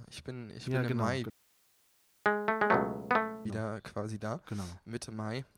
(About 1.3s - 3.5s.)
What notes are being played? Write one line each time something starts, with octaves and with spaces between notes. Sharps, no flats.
G#3
A3
G#3
C#2 B2 F#3 A3
B3
A3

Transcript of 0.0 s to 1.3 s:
Ich bin, ich bin Ja, im genau, Mai genau.